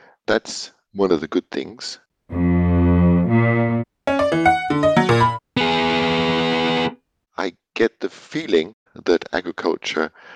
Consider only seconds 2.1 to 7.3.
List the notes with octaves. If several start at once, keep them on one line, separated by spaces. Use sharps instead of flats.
F2
A#2
C#4
D5
E3
F#5
D3
D#5
F#3
A#2
B5
B3 G#4